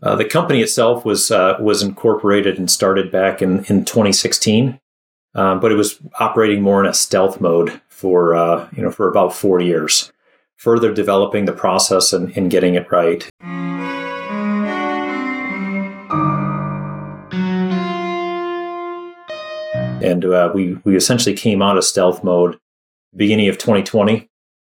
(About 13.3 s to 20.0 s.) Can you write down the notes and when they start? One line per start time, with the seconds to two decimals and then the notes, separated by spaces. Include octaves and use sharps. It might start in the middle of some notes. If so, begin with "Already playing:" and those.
13.41 F3 C#4
13.79 B4 C#5
14.26 G#3
14.65 D4 F#4
15.06 C4
15.48 G3
16.10 G1 D#4 D6 D#6
17.33 F#3
17.71 F4
19.30 D#5
19.74 B1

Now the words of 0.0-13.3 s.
Uh, the company itself was uh, was incorporated and started back in, in 2016, um, but it was operating more in a stealth mode for uh, you know for about four years, further developing the process and, and getting it right.